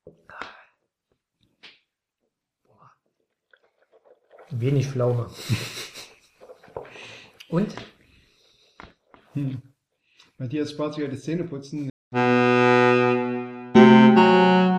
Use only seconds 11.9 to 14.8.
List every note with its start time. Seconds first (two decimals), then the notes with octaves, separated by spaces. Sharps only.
12.15 B2
13.75 C3 A3 F#4
14.16 F#3 G#5 A#5